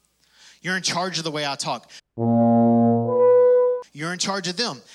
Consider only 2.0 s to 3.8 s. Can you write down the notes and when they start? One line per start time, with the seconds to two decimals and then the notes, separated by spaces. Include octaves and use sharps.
2.19 A#2
3.06 B4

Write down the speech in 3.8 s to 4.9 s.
You're in charge of them.